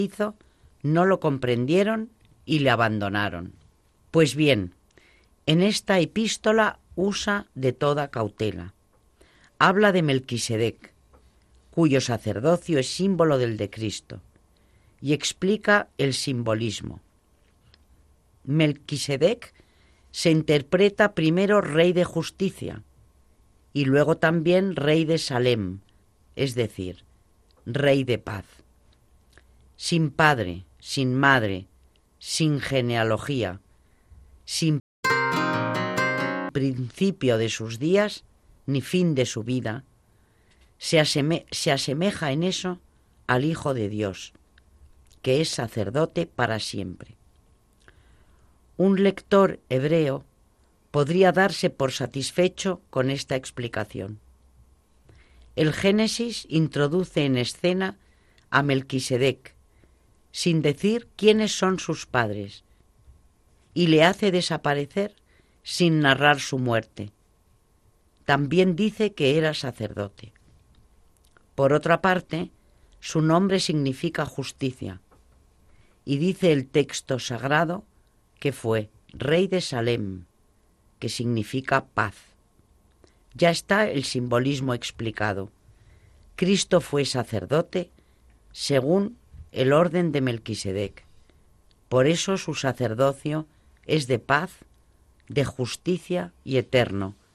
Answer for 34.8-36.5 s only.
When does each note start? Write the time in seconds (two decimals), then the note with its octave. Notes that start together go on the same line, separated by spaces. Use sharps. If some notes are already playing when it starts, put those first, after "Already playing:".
35.04 C5
35.10 C3 A#4
35.32 F3 C4 D#4
35.53 A#2
35.75 F#3 C4
35.97 C3 C5
36.18 F#3 C#4